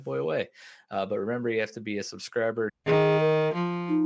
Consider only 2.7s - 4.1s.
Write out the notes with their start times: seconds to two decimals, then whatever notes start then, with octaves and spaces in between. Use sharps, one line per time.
2.86 D#3 G#4
3.20 A#4
3.54 F3
3.89 D#4